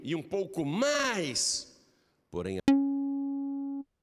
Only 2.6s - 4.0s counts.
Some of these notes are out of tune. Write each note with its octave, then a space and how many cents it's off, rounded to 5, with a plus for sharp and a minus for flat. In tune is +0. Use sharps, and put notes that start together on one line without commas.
C#4 +0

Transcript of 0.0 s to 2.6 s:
e um pouco mais, porém